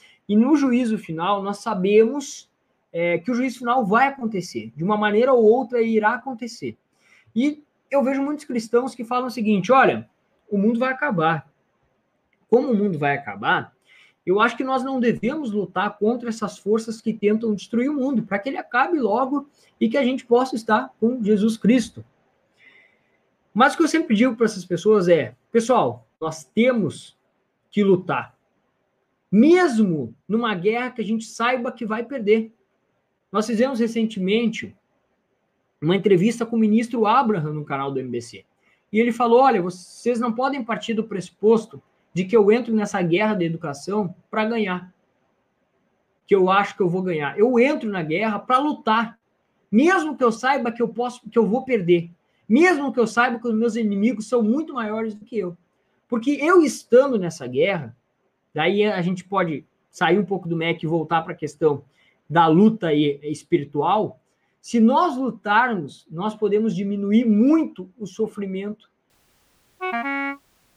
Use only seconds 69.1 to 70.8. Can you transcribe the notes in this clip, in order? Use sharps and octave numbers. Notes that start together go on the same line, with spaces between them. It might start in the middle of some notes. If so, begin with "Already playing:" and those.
F#4
A#3
C#4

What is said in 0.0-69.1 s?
E no juízo final, nós sabemos é, que o juízo final vai acontecer. De uma maneira ou outra, irá acontecer. E eu vejo muitos cristãos que falam o seguinte: olha, o mundo vai acabar. Como o mundo vai acabar, eu acho que nós não devemos lutar contra essas forças que tentam destruir o mundo, para que ele acabe logo e que a gente possa estar com Jesus Cristo. Mas o que eu sempre digo para essas pessoas é: pessoal, nós temos que lutar. Mesmo numa guerra que a gente saiba que vai perder. Nós fizemos recentemente uma entrevista com o ministro Abraham no canal do MBC. E ele falou: olha, vocês não podem partir do pressuposto de que eu entro nessa guerra da educação para ganhar. Que eu acho que eu vou ganhar. Eu entro na guerra para lutar. Mesmo que eu saiba que eu posso, que eu vou perder mesmo que eu saiba que os meus inimigos são muito maiores do que eu. Porque eu estando nessa guerra, daí a gente pode sair um pouco do MEC e voltar para a questão da luta espiritual. Se nós lutarmos, nós podemos diminuir muito o sofrimento